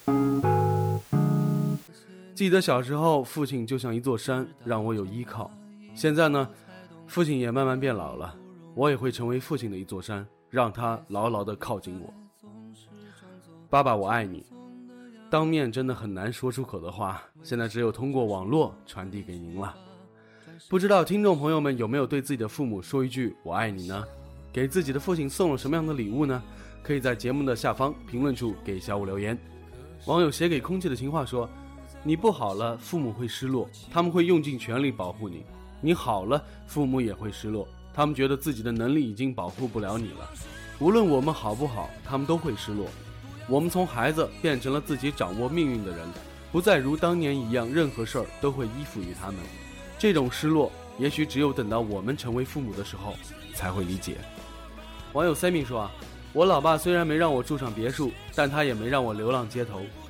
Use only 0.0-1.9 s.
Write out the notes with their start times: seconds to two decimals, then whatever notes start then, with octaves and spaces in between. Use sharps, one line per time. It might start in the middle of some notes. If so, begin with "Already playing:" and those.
0.08 C2 C#4 D4 G#4 F5
0.42 G#2 D#3 F#4 A4 B4 G#5
1.13 D3 F3 G#3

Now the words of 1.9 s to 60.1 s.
记得小时候，父亲就像一座山，让我有依靠。现在呢？父亲也慢慢变老了，我也会成为父亲的一座山，让他牢牢地靠近我。爸爸，我爱你。当面真的很难说出口的话，现在只有通过网络传递给您了。不知道听众朋友们有没有对自己的父母说一句“我爱你”呢？给自己的父亲送了什么样的礼物呢？可以在节目的下方评论处给小五留言。网友写给空气的情话说：“你不好了，父母会失落，他们会用尽全力保护你。”你好了，父母也会失落，他们觉得自己的能力已经保护不了你了。无论我们好不好，他们都会失落。我们从孩子变成了自己掌握命运的人，不再如当年一样，任何事儿都会依附于他们。这种失落，也许只有等到我们成为父母的时候才会理解。网友 Sammy 说啊，我老爸虽然没让我住上别墅，但他也没让我流浪街头。